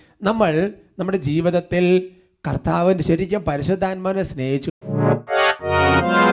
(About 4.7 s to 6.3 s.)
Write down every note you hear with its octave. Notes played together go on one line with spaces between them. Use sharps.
A#2 D3 F#3 G#3
G4 A4 C#5 D#5 F5 F#5
F2 C#3 F#4 A#4 D#5
F#3 G#3 B3 F4 C5 F5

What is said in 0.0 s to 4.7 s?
നമ്മൾ നമ്മുടെ ജീവിതത്തിൽ കർത്താവിന്റെ ശരിക്കും പരിശുദ്ധാത്മാവിനെ സ്നേഹിച്ചു